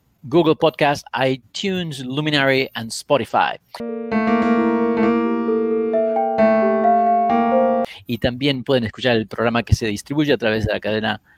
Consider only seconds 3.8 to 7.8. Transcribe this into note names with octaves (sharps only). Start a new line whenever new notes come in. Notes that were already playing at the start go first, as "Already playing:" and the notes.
Already playing: A#3 A#4 D5
A4
A3 F5
A#3
A#4
A#3
E4
A#4
A3
A#3 E4
G4
A4
A4
E5
G5
A3 E5
G4
F5
F5
A#3 G5
C5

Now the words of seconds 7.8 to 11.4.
Y también pueden escuchar el programa que se distribuye a través de la cadena